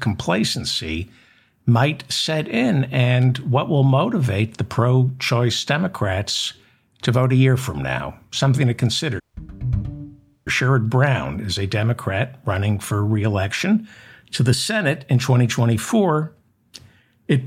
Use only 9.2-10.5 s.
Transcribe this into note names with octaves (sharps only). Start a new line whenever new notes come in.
D#3
G2
B2
G2
D3